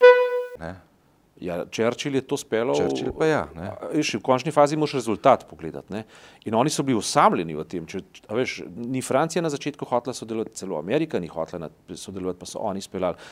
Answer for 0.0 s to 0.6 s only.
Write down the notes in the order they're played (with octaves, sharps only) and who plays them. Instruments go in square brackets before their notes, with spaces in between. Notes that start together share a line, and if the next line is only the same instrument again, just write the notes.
[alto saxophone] B4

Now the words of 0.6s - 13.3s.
ne. Ja, Churchill je to spelo. Churchill pa ja. Še v končni fazi moraš rezultat pogledati. Ne? In oni so bili osamljeni v tem. Če, veš, ni Francija na začetku hotela sodelovati, celo Amerika ni hotela sodelovati, pa so oni speljali.